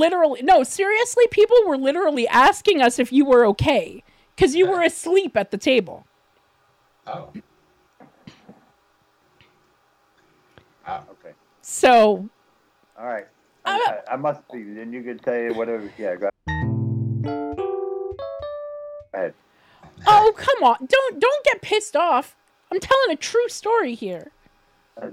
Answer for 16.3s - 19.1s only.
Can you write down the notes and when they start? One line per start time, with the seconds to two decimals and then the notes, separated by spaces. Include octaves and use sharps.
16.47 D#2 D#3 A5 A#6
16.62 A2 C3
17.24 D4 A4 F5
17.58 F#4 G4 B4
18.19 C#5 E5
18.42 D5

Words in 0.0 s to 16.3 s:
literally, no, seriously, people were literally asking us if you were okay because you were asleep at the table. Oh. Ah, okay. So, All right. I, I, I must be. Then you can tell you whatever. Yeah, go